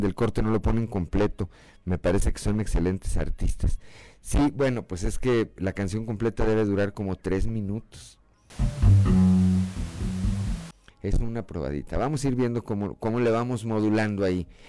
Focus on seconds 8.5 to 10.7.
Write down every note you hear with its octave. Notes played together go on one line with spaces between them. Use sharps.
D3
G2
F#2
E2
F#2
G2
E3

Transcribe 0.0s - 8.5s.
del corte no lo ponen completo? Me parece que son excelentes artistas. Sí, bueno, pues es que la canción completa debe durar como tres minutos.